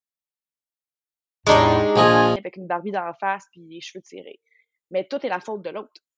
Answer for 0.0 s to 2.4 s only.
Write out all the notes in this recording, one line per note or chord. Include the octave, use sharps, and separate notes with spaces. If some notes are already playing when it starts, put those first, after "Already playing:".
E2 A2 G#3 D4 D#4 G4 C#6
A#1 F3 D4 F4 D#5 G#5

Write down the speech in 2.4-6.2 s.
avec une Barbie dans la face, puis les cheveux tirés. Mais tout est la faute de l'autre.